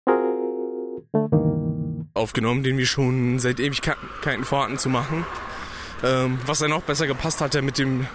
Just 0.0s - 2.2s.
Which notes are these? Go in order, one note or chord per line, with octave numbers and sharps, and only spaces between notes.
C4 F4 F#4 G#4 A#4
D3 A3
D2 G2 C3 D#3 E3 A#3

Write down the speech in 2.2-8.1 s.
aufgenommen, den wir schon seit Ewigkeiten vorhatten zu machen. Ähm, was dann auch besser gepasst hatte mit dem